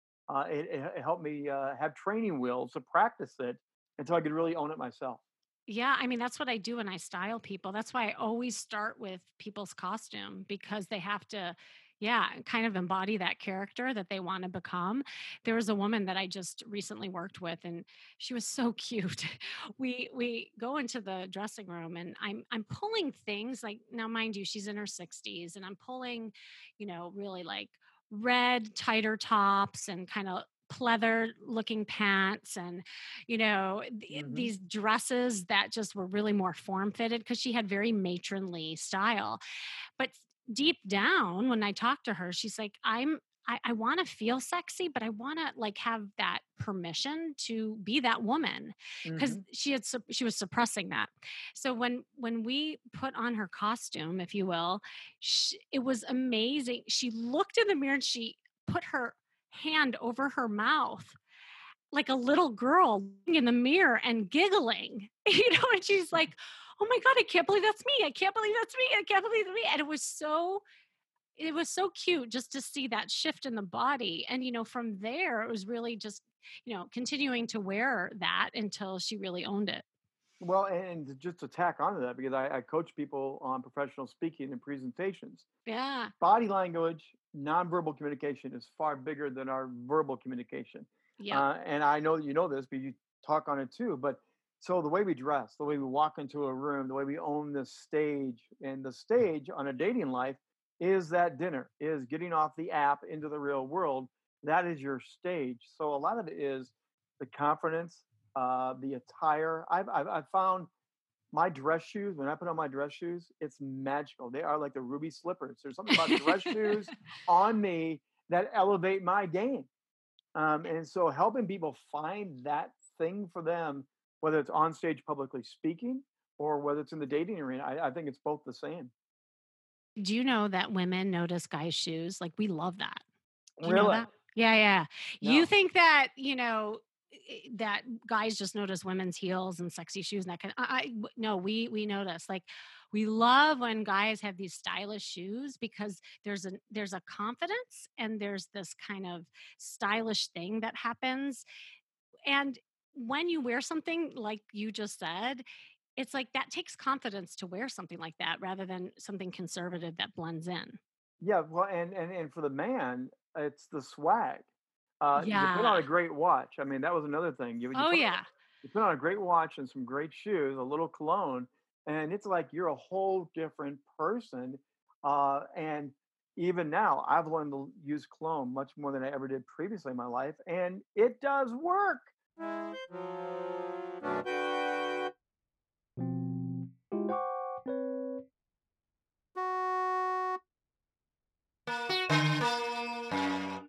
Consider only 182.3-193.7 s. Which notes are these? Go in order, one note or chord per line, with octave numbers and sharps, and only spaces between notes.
G#3 E4
C5 G6
F3 F#3
F#2 B2 A3 B3 C#4 D4
D3 F#4 B4 G5 G6
B2 F3 C4
G#3 E4 F4 G4
C5 F#5 G5 C#6 D6
C4 B4 C#5
F#4
A#3
F#4
D3
A#3
F#2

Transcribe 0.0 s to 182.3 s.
Uh, it helped me uh, have training wheels to practice it until I could really own it myself. Yeah, I mean that's what I do when I style people. That's why I always start with people's costume because they have to yeah, kind of embody that character that they want to become. There was a woman that I just recently worked with and she was so cute. We we go into the dressing room and I'm I'm pulling things like now mind you she's in her 60s and I'm pulling, you know, really like red tighter tops and kind of pleather looking pants and you know th- Mhm. these dresses that just were really more form fitted because she had very matronly style but deep down when i talked to her she's like i'm i, I want to feel sexy but i want to like have that permission to be that woman because Mhm. she had sup- she was suppressing that so when when we put on her costume if you will she, it was amazing she looked in the mirror and she put her hand over her mouth like a little girl in the mirror and giggling you know and she's mm. like oh my god i can't believe that's me i can't believe that's me i can't believe that's me and it was so it was so cute just to see that shift in the body and you know from there it was really just you know continuing to wear that until she really owned it Well, and just to tack onto that, because I, I coach people on professional speaking and presentations. yeah Body language, nonverbal communication is far bigger than our verbal communication. yeah Uh, and I know that you know this, but you talk on it too. But so the way we dress, the way we walk into a room, the way we own this stage, and the stage on a dating life is that dinner, is getting off the app into the real world. That is your stage. So a lot of it is the confidence, uh, the attire. I've, I've, I've found my dress shoes, when I put on my dress shoes, it's magical. They are like the ruby slippers. There's something about dress shoes on me that elevate my game. Um, and so helping people find that thing for them, whether it's on stage publicly speaking or whether it's in the dating arena, I, I think it's both the same. do you know that women notice guys shoes like we love that Do you know really? that? Yeah, yeah. No. You think that, you know, that guys just notice women's heels and sexy shoes and that kind of I, no we we notice like we love when guys have these stylish shoes because there's a there's a confidence and there's this kind of stylish thing that happens. And when you wear something like you just said it's like that takes confidence to wear something like that rather than something conservative that blends in. Yeah well and and, and for the man it's the swag uh, yeah. You put on a great watch. I mean, that was another thing. You, you oh, yeah. On, you put on a great watch and some great shoes, a little cologne, and it's like you're a whole different person. Uh, and even now, I've learned to use cologne much more than I ever did previously in my life, and it does work.